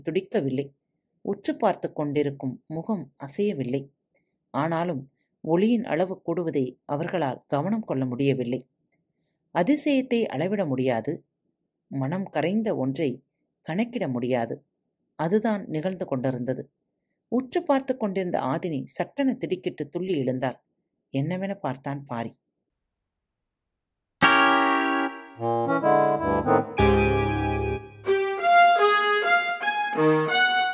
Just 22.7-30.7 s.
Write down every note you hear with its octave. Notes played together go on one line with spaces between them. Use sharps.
C#4 E4 G4 A#4 C#5
A#2
E3 C#4
D3 G#3 E4
D2 G2 E4
A2 D#3 B3 C4
C#2 G#2 G4 G#5 D7 D#7
G4
F5
G#4
F5
G#5
D#3
F#5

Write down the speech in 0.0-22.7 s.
துடிக்கவில்லை. உற்று பார்த்து கொண்டிருக்கும் முகம் அசையவில்லை. ஆனாலும் ஒளியின் அளவு கூடுவதை அவர்களால் கவனம் கொள்ள முடியவில்லை. அதிசயத்தை அளவிட முடியாது. மனம் கரைந்த ஒன்றை கணக்கிட முடியாது. அதுதான் நிகழ்ந்து கொண்டிருந்தது. உற்று பார்த்து கொண்டிருந்த ஆதினி சட்டென திடுக்கிட்டு துள்ளி எழுந்தாள். என்னவென பார்த்தான் பாரி.